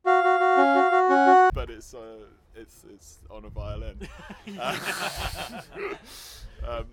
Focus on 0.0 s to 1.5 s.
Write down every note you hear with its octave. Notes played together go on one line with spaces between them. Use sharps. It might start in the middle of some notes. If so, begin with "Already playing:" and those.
F#4 F5
F#4
F#4
C#4
F#4
F#4
C#4 F#5
F#4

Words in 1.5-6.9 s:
but it's uh, it's it's on a violin. Um,